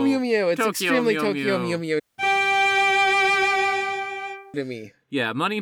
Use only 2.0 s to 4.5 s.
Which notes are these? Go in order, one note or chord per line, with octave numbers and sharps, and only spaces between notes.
G4 G5